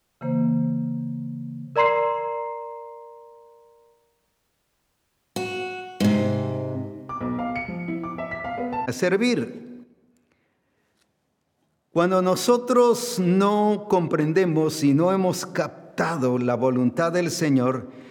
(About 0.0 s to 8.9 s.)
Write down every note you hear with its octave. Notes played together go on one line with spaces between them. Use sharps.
C#3 E3 A#3 C5
A#4 D5 A#5 C6 C7
F#4
G#2 C3
D6
B1
F5
C#7
F3
E4
D6
E5
B6
F5
B3
A5